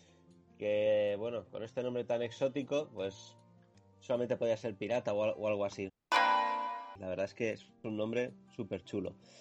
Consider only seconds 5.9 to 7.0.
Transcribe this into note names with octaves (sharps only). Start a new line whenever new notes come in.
A#3 C4 D4 B4